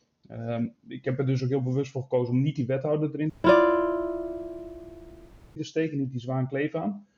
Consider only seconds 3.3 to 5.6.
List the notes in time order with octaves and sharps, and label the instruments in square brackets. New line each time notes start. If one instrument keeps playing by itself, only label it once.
[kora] E4 F4 D5